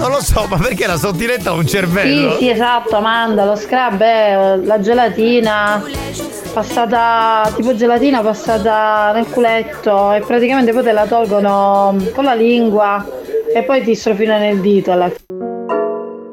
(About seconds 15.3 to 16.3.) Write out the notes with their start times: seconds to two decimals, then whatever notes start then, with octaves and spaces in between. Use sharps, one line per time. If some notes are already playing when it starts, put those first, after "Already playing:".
Already playing: F#3
15.41 A#3
15.69 D#4 G#4 B4 E5 B5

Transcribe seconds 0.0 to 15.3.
Non lo so, ma perché la sottiletta ha un Sì, cervello? sì, esatto, Amanda, lo scrub è la gelatina passata, tipo gelatina passata nel culetto e praticamente poi te la tolgono con la lingua e poi ti strofinano il dito alla fine.